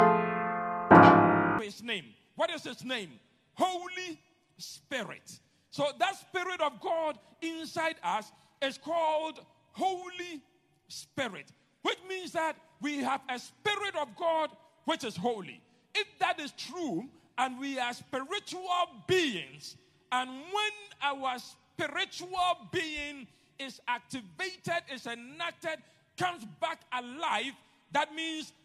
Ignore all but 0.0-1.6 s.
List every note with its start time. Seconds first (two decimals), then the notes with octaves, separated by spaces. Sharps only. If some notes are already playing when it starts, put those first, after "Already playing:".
Already playing: F3 A3 F4 G#4
0.91 A1 G#2 F3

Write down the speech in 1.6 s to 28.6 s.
His name. What is His name? Holy Spirit. So that Spirit of God inside us is called Holy Spirit, which means that we have a Spirit of God which is holy. If that is true, and we are spiritual beings, and when our spiritual being is activated, is enacted, comes back alive, that means